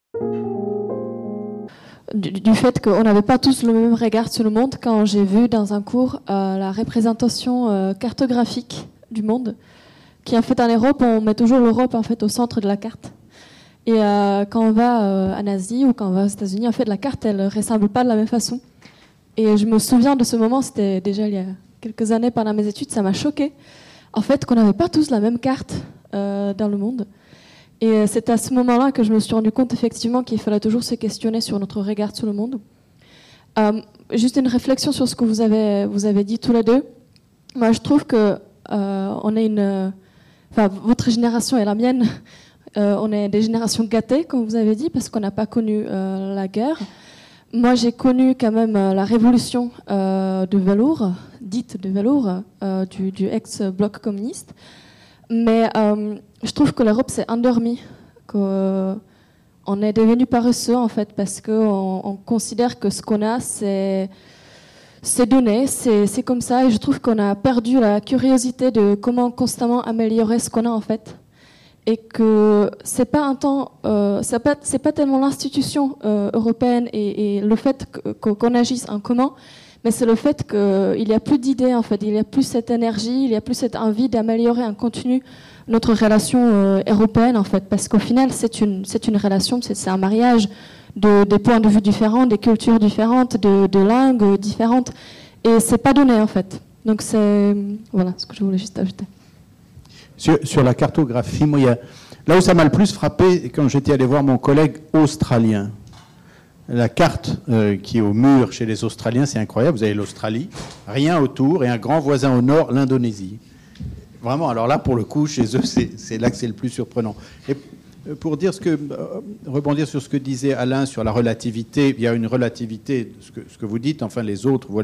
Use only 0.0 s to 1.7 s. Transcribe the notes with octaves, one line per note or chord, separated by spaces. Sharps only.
A#4
A#2 G#4
G4
G#3
G#4
A#2 C5
G#3